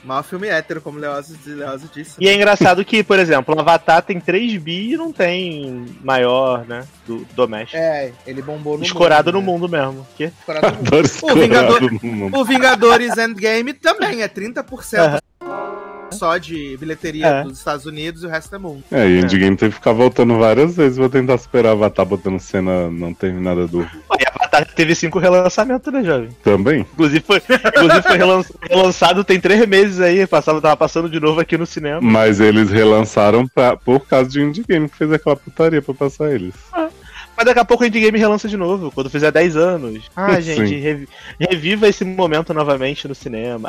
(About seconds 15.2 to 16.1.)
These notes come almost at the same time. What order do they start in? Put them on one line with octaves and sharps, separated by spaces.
F4 C#4 G3 G#3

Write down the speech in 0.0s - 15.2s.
Maior filme hétero, como o Leoz Leoz disse. E é engraçado que, por exemplo, o Avatar tem 3 bi e não tem maior, né? Do doméstico. É, ele bombou no Escorado mundo. no mundo mesmo. Que? né? Escorado no mundo. O Vingador- escorado no mundo. O Vingadores Endgame também é 30% Aham.